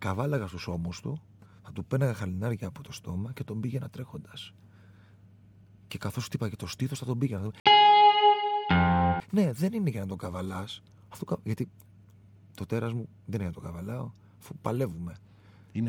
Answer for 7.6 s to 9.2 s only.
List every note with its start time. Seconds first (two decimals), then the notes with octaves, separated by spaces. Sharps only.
7.67 G#4
8.70 F2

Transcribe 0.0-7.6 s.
καβάλαγα στους ώμους του, θα του πέναγα χαλινάρια από το στόμα και τον πήγαινα τρέχοντας. Και καθώς χτύπαγε το στήθος, θα τον πήγαινα.